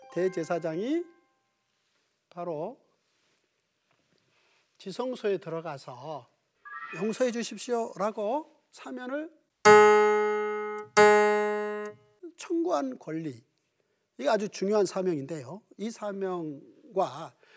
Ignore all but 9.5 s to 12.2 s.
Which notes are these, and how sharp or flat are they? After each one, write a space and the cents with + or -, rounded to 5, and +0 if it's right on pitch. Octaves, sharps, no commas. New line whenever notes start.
G#3 +25
G#3 +15